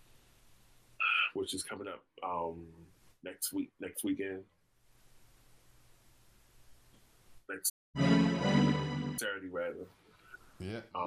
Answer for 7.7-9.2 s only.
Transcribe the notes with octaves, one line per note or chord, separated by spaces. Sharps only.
D#2 C#3 F3 A3 C#4 B5
D#2 D3 G3 B3 B5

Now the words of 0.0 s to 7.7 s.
which is coming up um, next week, next weekend, next